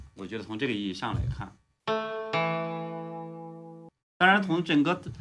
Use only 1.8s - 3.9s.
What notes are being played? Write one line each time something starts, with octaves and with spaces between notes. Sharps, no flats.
A3
E3